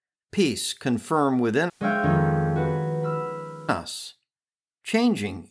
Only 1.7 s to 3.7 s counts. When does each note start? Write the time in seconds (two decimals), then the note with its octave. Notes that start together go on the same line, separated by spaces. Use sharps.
1.81 G#3 C5 C#5 E5 F5 G5
2.03 F2 D#3 C#4 D#4
2.56 F#4 B4
3.03 B5 E6 F6